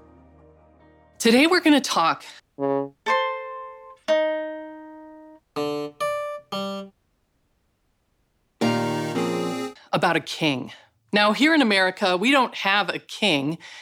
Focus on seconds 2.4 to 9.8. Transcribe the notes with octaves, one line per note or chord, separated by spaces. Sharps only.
C#3
A4 C5 C6
D#4
D3
D5
G3
A#2 D#3 D#4 G4 F5 A#5
F3 A#3 C4 C#4 G#4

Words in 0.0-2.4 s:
Today, we're going to talk